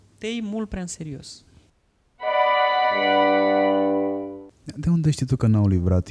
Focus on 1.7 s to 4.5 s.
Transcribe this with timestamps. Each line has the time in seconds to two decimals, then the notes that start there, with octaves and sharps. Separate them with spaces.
2.24 D5 D#5 F#5 B5
2.93 G2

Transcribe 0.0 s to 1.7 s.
te iei mult prea în serios.